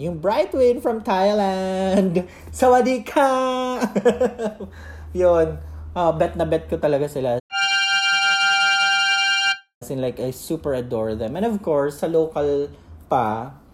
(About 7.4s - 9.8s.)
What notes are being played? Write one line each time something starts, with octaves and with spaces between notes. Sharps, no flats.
G5 F6